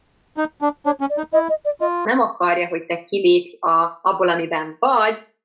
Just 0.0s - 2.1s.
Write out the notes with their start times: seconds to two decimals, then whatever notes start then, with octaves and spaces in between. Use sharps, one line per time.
0.37 D#4
0.62 D4
0.85 D4 C#5
1.01 C#4
1.10 D5
1.18 D#4
1.33 E4 D#5
1.49 D#5
1.65 D5
1.80 F4 D#5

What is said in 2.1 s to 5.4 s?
nem akarja, hogy te kilépj a, abból, amiben vagy,